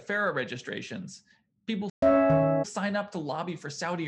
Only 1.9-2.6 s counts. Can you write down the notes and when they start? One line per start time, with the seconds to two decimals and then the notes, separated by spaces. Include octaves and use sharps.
2.02 C#4 C#5 E5
2.30 D#3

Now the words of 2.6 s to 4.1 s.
sign up to lobby for saudi